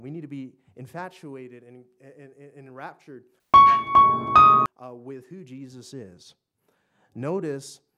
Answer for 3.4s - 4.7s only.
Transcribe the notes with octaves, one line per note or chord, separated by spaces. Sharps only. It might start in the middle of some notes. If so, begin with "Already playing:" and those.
C#6
C#6
D#6